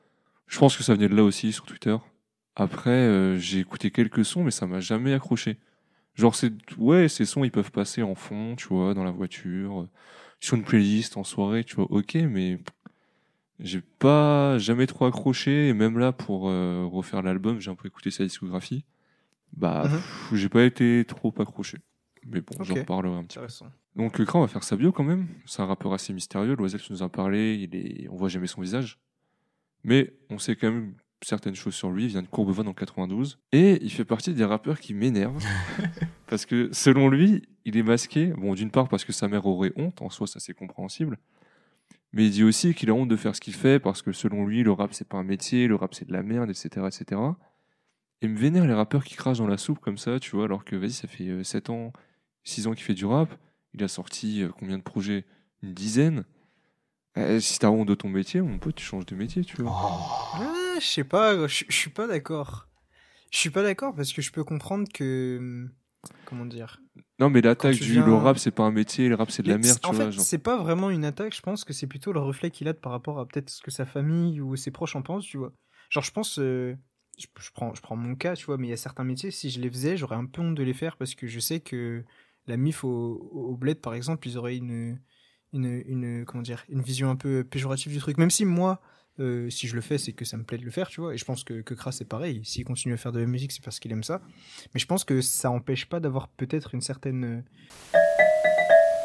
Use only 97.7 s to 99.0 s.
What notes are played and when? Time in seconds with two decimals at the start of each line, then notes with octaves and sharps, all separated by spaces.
97.94 D5 E5
98.19 D#5 F5
98.44 D#5 F5
98.58 F5
98.70 D5 E5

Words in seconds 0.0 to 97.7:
Je pense que ça venait de là aussi, sur Twitter. Après, euh, j'ai écouté quelques sons, mais ça m'a jamais accroché. Genre, c'est, ouais, ces sons, ils peuvent passer en fond, tu vois, dans la voiture, euh, sur une playlist, en soirée, tu vois, ok, mais j'ai pas jamais trop accroché, et même là, pour euh, refaire l'album, j'ai un peu écouté sa discographie. Bah, Mhm. j'ai pas été trop accroché. Mais bon, j'en Ok. reparlerai un petit peu. Donc le Kra, on va faire sa bio quand même. C'est un rappeur assez mystérieux. Loisel, tu nous en parlé. Il est, on voit jamais son visage. Mais on sait quand même certaines choses sur lui. Il vient de Courbevoie en 92. Et il fait partie des rappeurs qui m'énervent. parce que selon lui, il est masqué. Bon, d'une part parce que sa mère aurait honte. En soi, ça c'est compréhensible. Mais il dit aussi qu'il a honte de faire ce qu'il fait parce que selon lui, le rap c'est pas un métier. Le rap c'est de la merde, etc., etc. Et me vénère les rappeurs qui crachent dans la soupe comme ça, tu vois, alors que vas-y, ça fait euh, 7 ans, 6 ans qu'il fait du rap. Il a sorti euh, combien de projets? Une dizaine. Euh, si t'as honte de ton métier, mon pote, tu changes de métier, tu vois. Ah, je sais pas, je suis pas d'accord. Je suis pas d'accord parce que je peux comprendre que comment dire? Non, mais l'attaque du viens- le rap, c'est pas un métier, le rap, c'est de la merde, en tu fait, vois. Genre. c'est pas vraiment une attaque. Je pense que c'est plutôt le reflet qu'il a de par rapport à peut-être ce que sa famille ou ses proches en pensent, tu vois. Genre, je pense, euh, je, je prends, je prends mon cas, tu vois, mais il y a certains métiers, si je les faisais, j'aurais un peu honte de les faire parce que je sais que la MIF au, au bled, par exemple, ils auraient une, une, une, comment dire, une vision un peu péjorative du truc. Même si moi, euh, si je le fais, c'est que ça me plaît de le faire, tu vois. Et je pense que, que Kras, c'est pareil. S'il continue à faire de la musique, c'est parce qu'il aime ça. Mais je pense que ça empêche pas d'avoir peut-être une certaine,